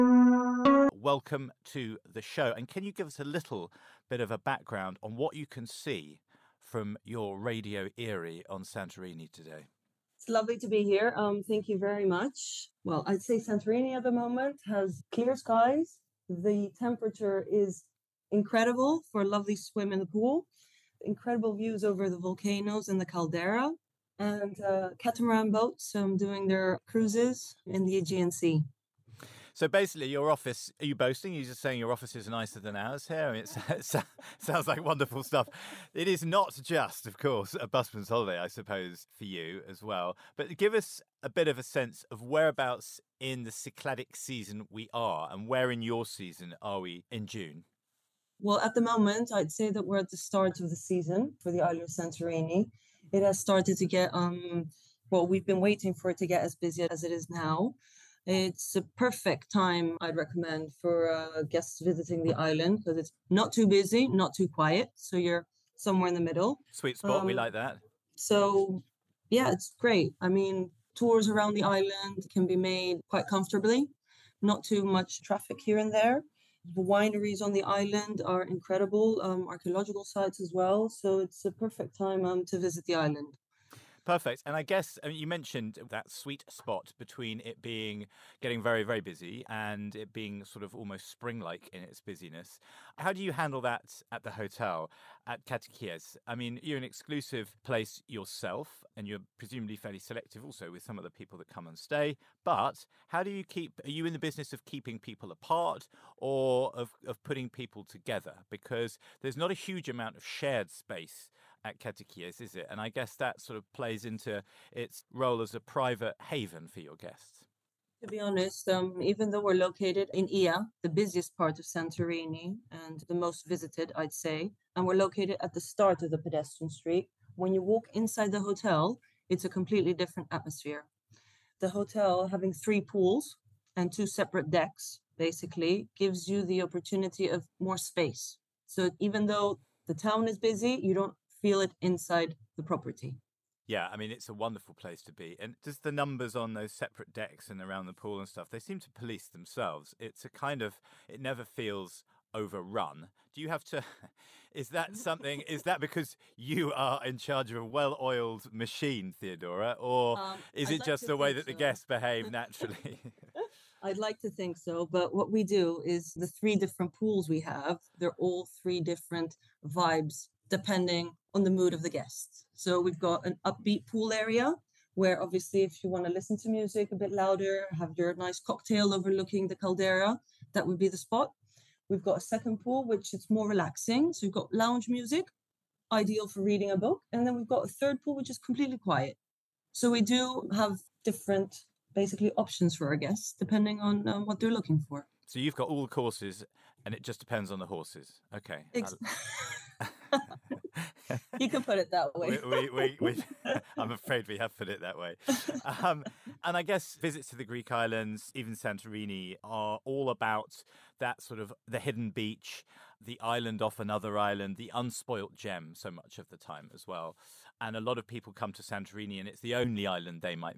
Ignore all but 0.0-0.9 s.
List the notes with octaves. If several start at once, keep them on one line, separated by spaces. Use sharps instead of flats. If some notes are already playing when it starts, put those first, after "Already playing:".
Already playing: B3
C#4